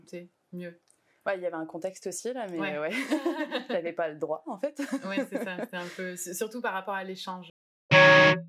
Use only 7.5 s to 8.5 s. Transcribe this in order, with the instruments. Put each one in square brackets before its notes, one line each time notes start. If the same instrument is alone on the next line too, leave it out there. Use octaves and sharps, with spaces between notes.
[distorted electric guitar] D#3 F#3 [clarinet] C#5